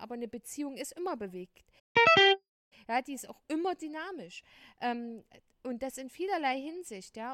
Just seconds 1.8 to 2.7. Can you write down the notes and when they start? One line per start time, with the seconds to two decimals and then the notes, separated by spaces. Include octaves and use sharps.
1.97 A#4
2.07 E5
2.17 G4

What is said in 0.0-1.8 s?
Aber eine Beziehung ist immer bewegt.